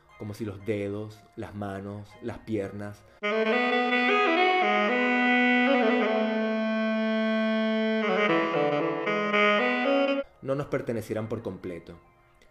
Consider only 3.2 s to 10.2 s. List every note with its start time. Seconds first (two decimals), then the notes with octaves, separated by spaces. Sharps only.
3.23 G#3
3.32 A3
3.45 A3
3.52 B3
3.72 B3
3.91 B3
4.10 G#4
4.27 E4
4.36 F#4
4.63 G#3
4.89 B3
5.68 C#4
5.74 B3
5.82 A3
5.90 B3
6.01 G#3
6.06 A3
8.02 G#3
8.09 F#3
8.17 G#3
8.29 E3
8.55 D3
8.71 D3
8.81 E3
9.06 G#3
9.33 G#3
9.60 B3
9.85 C#4
10.07 C#4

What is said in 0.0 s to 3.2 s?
como si los dedos, las manos, las piernas